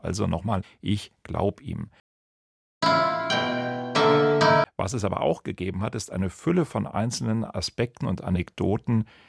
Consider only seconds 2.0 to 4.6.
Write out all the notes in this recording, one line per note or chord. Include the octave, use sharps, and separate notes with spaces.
E4 F4
B2 G5
D3 A#3 E5 A5
A#3 D#4 E4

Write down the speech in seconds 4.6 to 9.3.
Was es aber auch gegeben hat, ist eine Fülle von einzelnen Aspekten und Anekdoten,